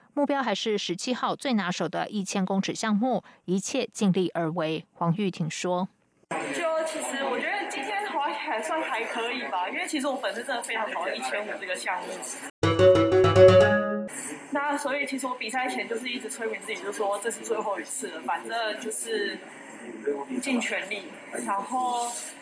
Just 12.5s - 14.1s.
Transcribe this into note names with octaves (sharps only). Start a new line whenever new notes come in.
E3
F#3
E3
F#3
E3
F#3
F#3
G#3